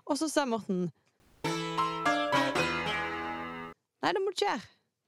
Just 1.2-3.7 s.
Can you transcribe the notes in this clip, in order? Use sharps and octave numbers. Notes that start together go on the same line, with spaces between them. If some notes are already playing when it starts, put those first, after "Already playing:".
E3 E4 A4
A#5 C6 E6
D4 F5 D6 G#6
C3 C#4 D#4 B5
E2 F4 G4 B4 D#7
G#3